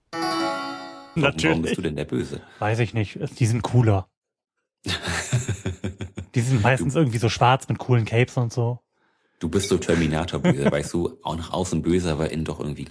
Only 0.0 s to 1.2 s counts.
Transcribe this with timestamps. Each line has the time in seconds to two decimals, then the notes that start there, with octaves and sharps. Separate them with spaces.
0.13 E3
0.22 F#4
0.31 E4
0.40 C#4